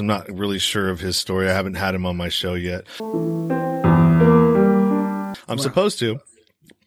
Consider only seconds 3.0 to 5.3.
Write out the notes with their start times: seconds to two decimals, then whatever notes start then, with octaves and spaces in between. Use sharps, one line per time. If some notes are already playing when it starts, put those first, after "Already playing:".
Already playing: A3
3.13 E3
3.50 C4
3.84 E2
4.20 A#3
4.55 G3
4.90 D4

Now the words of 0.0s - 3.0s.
I'm not really sure of his story. I haven't had him on my show yet.